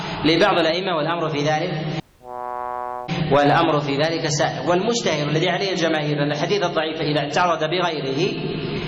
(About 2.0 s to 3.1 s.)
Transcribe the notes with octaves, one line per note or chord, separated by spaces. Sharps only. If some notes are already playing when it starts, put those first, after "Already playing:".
B2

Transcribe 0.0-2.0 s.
لبعض الأئمة والأمر في ذلك